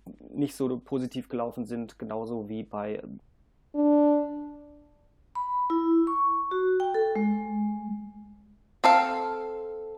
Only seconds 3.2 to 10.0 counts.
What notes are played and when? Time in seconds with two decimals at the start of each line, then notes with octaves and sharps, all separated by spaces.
3.75 D4
5.35 B5
5.70 E4
6.07 C#6
6.51 F#4
6.80 G5
6.95 A4
7.16 G#3
8.84 C4 A4 F5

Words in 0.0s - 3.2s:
nicht so positiv gelaufen sind, genauso wie bei